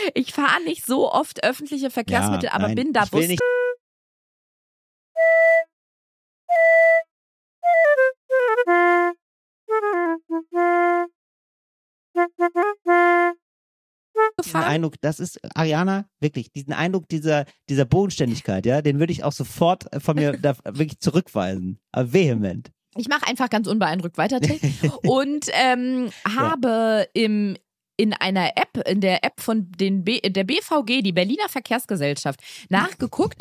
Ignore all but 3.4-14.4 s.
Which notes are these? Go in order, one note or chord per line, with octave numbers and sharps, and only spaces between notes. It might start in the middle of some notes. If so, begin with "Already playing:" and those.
Already playing: B4
E5
F5
E5
F5
E5
D5
C5
C5
B4
A4
B4
F4
A4
G#4
F4
E4
E4
F4
F4
F4
F4
G#4
F4
A4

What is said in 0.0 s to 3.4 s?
ich fahre nicht so oft öffentliche Verkehrsmittel, aber nein, bin da ich will Bus nicht